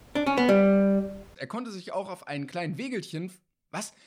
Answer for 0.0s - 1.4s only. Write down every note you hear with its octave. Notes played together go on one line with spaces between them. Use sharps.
D4
C#4
B3
G3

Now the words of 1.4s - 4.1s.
Er konnte sich auch auf einen kleinen Wegelchen. Was?